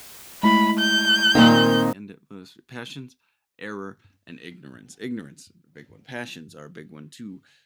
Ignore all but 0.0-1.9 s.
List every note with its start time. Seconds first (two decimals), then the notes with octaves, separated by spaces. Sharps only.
0.43 G#3 A3 E4 B5
0.79 G6
1.35 A#2 D#3 A#3 C4 D#4 F5